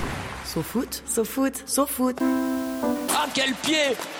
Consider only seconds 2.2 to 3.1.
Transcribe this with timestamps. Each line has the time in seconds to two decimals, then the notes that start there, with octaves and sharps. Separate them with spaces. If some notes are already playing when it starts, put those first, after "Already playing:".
Already playing: C4 E4
2.83 B3 D4